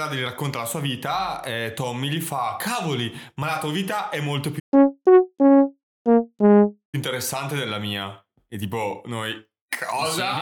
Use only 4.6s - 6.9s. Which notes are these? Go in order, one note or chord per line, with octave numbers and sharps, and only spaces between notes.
C#4
F#4
C#4
A#3
G#3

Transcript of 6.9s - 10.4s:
interessante della mia. E tipo, noi. Cosa?